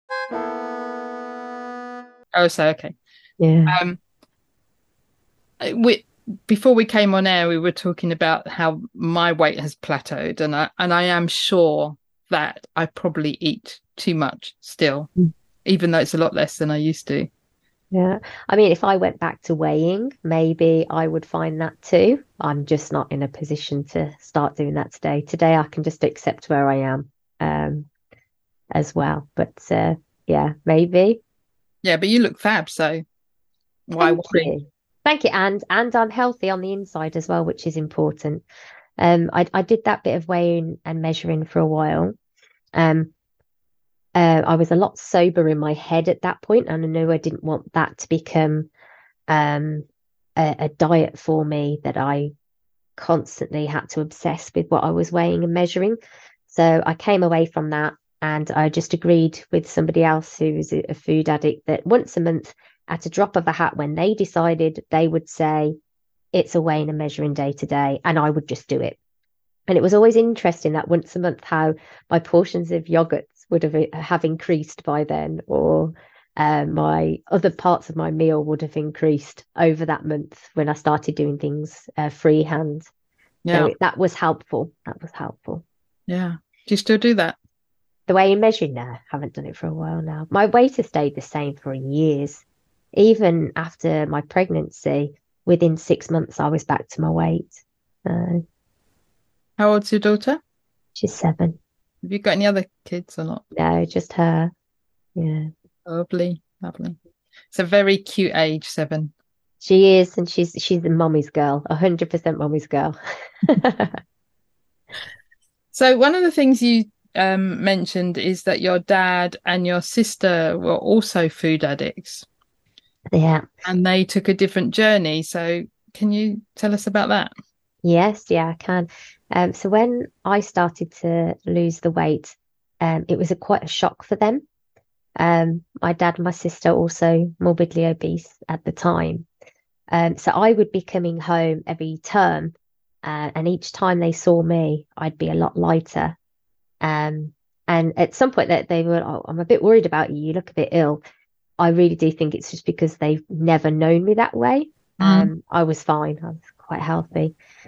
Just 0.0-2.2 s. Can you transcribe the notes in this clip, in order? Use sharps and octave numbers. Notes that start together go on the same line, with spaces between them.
C5 G#5
A#3 B3 E4 A4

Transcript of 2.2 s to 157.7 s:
Oh, so okay. Yeah. Um, we before we came on air, we were talking about how my weight has plateaued, and I and I am sure that I probably eat too much still, Mm. even though it's a lot less than I used to. Yeah. I mean, if I went back to weighing, maybe I would find that too. I'm just not in a position to start doing that today. Today, I can just accept where I am um, as well. But uh, yeah, maybe. Yeah, but you look fab, so why Thank worry? you. Thank you. And and I'm healthy on the inside as well, which is important. Um, I I did that bit of weighing and measuring for a while. Um, uh, I was a lot sober in my head at that point, and I knew I didn't want that to become um a, a diet for me that I constantly had to obsess with what I was weighing and measuring. So I came away from that and I just agreed with somebody else who was a food addict that once a month at a drop of a hat when they decided they would say it's a weighing and measuring day today and i would just do it. And it was always interesting that once a month how my portions of yogurts would have have increased by then or um, my other parts of my meal would have increased over that month when i started doing things uh, freehand. Yeah, so that was helpful. That was helpful. Yeah. Do you still do that? the way in measuring now haven't done it for a while now my weight has stayed the same for years even after my pregnancy within six months i was back to my weight uh, How old's your daughter? she's seven Have you got any other kids or not? no just her yeah Lovely, lovely. It's a very cute age, seven. she is and she's she's a mommy's girl a hundred percent mommy's girl So one of the things you um, mentioned is that your dad and your sister were also food addicts, yeah and they took a different journey. So can you tell us about that? Yes, yeah, I can. Um, so when I started to lose the weight, um, it was a quite a shock for them. Um, my dad and my sister also morbidly obese at the time. Um, so I would be coming home every term, uh, and each time they saw me, I'd be a lot lighter. Um, and at some point that they were, oh, I'm a bit worried about you. You look a bit ill. I really do think it's just because they've never known me that way. Um, I was fine. I was quite healthy.